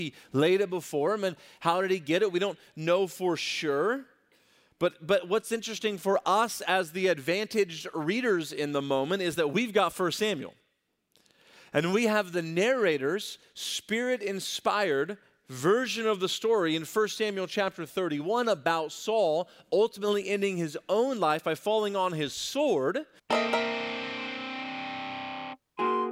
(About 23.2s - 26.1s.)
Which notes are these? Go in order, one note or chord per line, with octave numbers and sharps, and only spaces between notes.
A#3 C4 D4 A4 D#5 E5
A#4 E5
A#3 F#4 G#4 C6